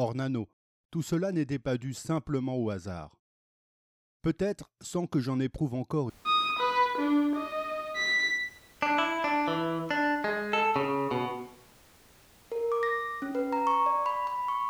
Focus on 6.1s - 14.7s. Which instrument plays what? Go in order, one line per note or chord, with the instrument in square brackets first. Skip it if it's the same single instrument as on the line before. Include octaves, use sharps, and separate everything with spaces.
[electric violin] D#6
B4
D4
D#5
B6
[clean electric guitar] D4
E4
D4
E3
D4
G#3
A4
C#3
B2
[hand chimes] A#4
D6
A#6
C#4
B4
A#5
C#6
D5
B5
B5
C#6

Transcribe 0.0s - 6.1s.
Ornano, tout cela n'était pas dû simplement au hasard. Peut-être, sans que j'en éprouve encore